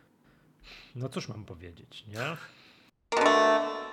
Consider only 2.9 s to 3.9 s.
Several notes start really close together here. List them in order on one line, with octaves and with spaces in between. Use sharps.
A#3 B2 D3 A3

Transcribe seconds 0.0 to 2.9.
No cóż mam powiedzieć, nie?